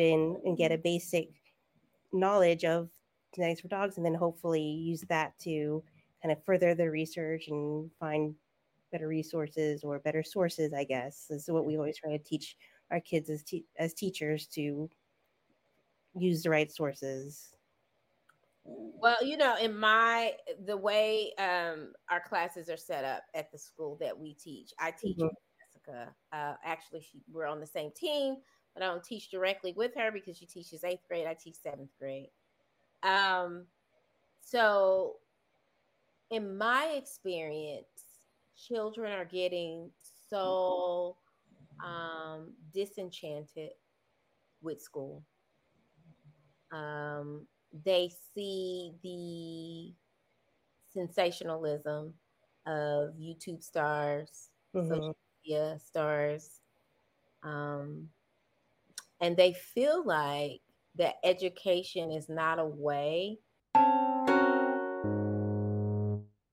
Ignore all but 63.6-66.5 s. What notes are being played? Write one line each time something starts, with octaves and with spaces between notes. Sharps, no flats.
C4 C#4 A5
C#4 F#4 A#4
G#2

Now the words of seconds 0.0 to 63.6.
in and get a basic knowledge of genetics for dogs and then hopefully use that to kind of further their research and find better resources or better sources i guess this is what we always try to teach our kids as, te- as teachers to use the right sources well, you know, in my the way um, our classes are set up at the school that we teach, I teach mm-hmm. Jessica. Uh, actually, she, we're on the same team, but I don't teach directly with her because she teaches eighth grade. I teach seventh grade. Um, so, in my experience, children are getting so um, disenchanted with school. Um, they see the sensationalism of YouTube stars, mm-hmm. social media stars, um, and they feel like that education is not a way